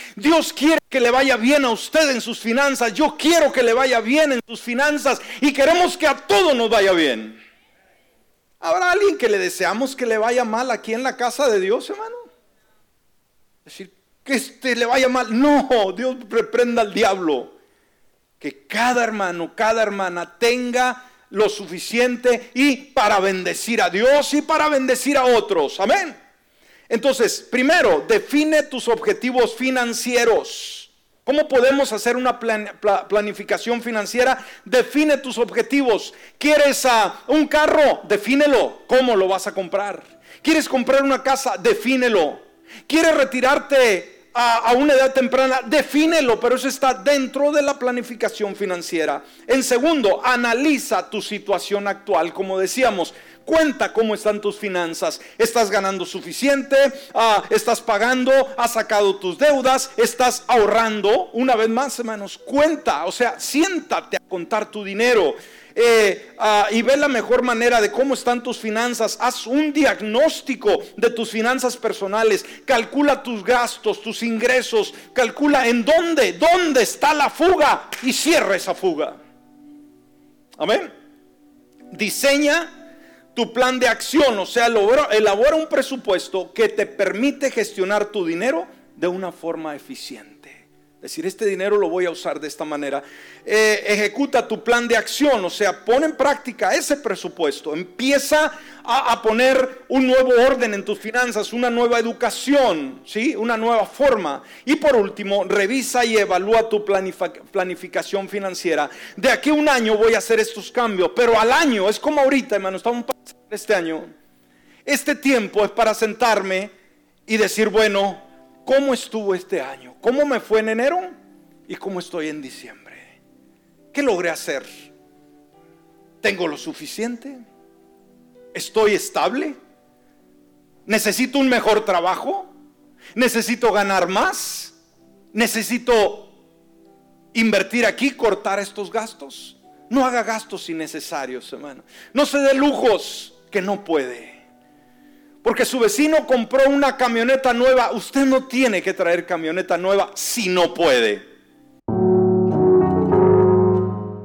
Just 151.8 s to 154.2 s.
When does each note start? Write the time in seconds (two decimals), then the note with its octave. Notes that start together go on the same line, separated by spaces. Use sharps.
151.88 A2 F#3
152.50 F#2 D#3 F#3
152.81 F#4
152.96 A4
153.12 G#2 F#3 G#4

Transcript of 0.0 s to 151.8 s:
Dios quiere que le vaya bien a usted en sus finanzas. Yo quiero que le vaya bien en sus finanzas. Y queremos que a todos nos vaya bien. ¿Habrá alguien que le deseamos que le vaya mal aquí en la casa de Dios, hermano? Decir, que este le vaya mal. No, Dios reprenda al diablo. Que cada hermano, cada hermana tenga lo suficiente y para bendecir a Dios y para bendecir a otros. Amén. Entonces, primero, define tus objetivos financieros. ¿Cómo podemos hacer una planificación financiera? Define tus objetivos. ¿Quieres ah, un carro? Defínelo. ¿Cómo lo vas a comprar? ¿Quieres comprar una casa? Defínelo. ¿Quieres retirarte a, una edad temprana, defínelo, pero eso está dentro de la planificación financiera. En segundo, analiza tu situación actual, como decíamos. Cuenta cómo están tus finanzas. ¿Estás ganando suficiente? Ah, ¿Estás pagando? ¿Has sacado tus deudas? ¿Estás ahorrando? Una vez más, hermanos, cuenta. O sea, siéntate a contar tu dinero. Eh, ah, y ve la mejor manera de cómo están tus finanzas. Haz un diagnóstico de tus finanzas personales. Calcula tus gastos, tus ingresos. Calcula en dónde, dónde está la fuga y cierra esa fuga. Amén. Diseña tu plan de acción, o sea, elabora un presupuesto que te permite gestionar tu dinero de una forma eficiente decir, este dinero lo voy a usar de esta manera. Eh, ejecuta tu plan de acción, o sea, pon en práctica ese presupuesto. Empieza a, poner un nuevo orden en tus finanzas, una nueva educación, ¿sí? una nueva forma. Y por último, revisa y evalúa tu planificación financiera. De aquí a un año voy a hacer estos cambios, pero al año, es como ahorita, hermano, estamos este año. Este tiempo es para sentarme y decir, bueno, ¿Cómo estuvo este año? ¿Cómo me fue en enero? ¿Y cómo estoy en diciembre? ¿Qué logré hacer? ¿Tengo lo suficiente? ¿Estoy estable? ¿Necesito un mejor trabajo? ¿Necesito ganar más? ¿Necesito invertir aquí, cortar estos gastos? No haga gastos innecesarios, hermano. No se dé lujos que no puede. Porque su vecino compró una camioneta nueva. Usted no tiene que traer camioneta nueva si no puede.